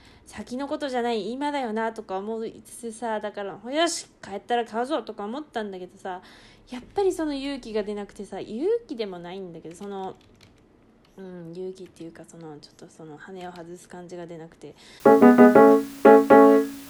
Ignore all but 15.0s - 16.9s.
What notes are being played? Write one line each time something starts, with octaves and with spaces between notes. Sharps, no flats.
A3 C#4
G#3 B3
G#3 B3
A3 C#4
A3 C#4
A3 C#4